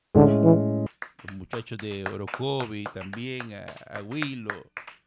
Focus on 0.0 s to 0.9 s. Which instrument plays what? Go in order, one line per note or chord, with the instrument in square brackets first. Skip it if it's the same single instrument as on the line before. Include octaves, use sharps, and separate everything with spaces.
[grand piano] A2 G#3 C#4 [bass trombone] D3
[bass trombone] E3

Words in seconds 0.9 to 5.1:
los muchachos de Orocovi también, a, a Huilo,